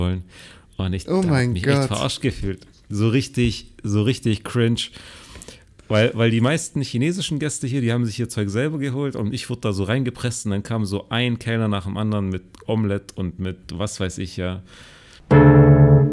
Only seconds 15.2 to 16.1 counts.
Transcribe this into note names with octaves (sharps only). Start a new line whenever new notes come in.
D2 C#3 G#4 A4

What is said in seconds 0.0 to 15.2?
wollen. Und ich oh habe mich Gott. echt verarscht gefühlt. So richtig, so richtig cringe. Weil, weil die meisten chinesischen Gäste hier, die haben sich ihr Zeug selber geholt und ich wurde da so reingepresst und dann kam so ein Kellner nach dem anderen mit Omelette und mit was weiß ich ja.